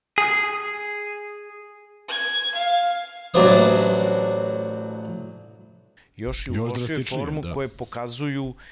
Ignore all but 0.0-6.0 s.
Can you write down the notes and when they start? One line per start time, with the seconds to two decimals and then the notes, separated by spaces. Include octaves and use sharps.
0.18 G#4
2.08 G#6
2.55 F5
3.34 A1 F#3 A3 D4 C5 D#6